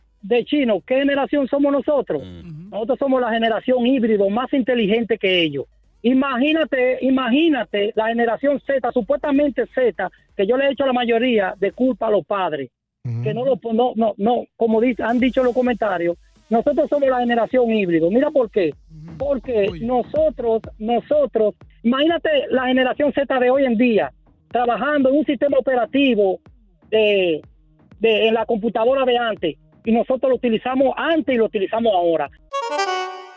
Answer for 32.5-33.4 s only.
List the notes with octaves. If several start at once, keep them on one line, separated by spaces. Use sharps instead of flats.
C#5
A#4
D4
G4
F#4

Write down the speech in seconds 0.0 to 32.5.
de Chino, ¿qué generación somos nosotros? Nosotros somos la generación híbrido más inteligente que ellos. Imagínate, imagínate la generación Z, supuestamente Z, que yo le he hecho a la mayoría de culpa a los padres, que no lo, no, no, no, como dice, han dicho los comentarios, nosotros somos la generación híbrido. Mira por qué. Porque nosotros, nosotros, imagínate la generación Z de hoy en día, trabajando en un sistema operativo de, de en la computadora de antes, y nosotros lo utilizamos antes y lo utilizamos ahora.